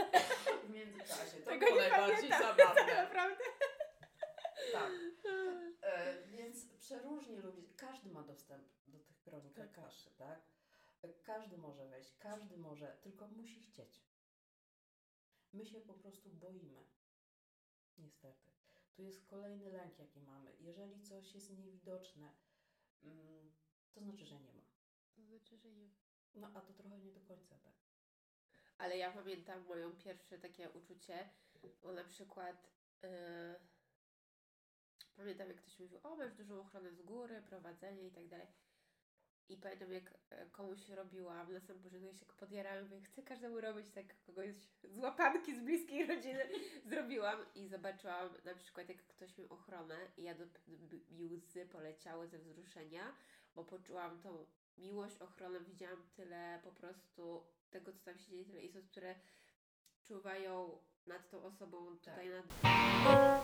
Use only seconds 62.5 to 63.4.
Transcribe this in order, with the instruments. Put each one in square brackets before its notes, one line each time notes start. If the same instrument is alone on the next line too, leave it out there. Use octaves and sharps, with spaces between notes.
[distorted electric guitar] A#2 G3 [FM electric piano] A#5
[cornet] C#4 [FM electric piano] C5 C#5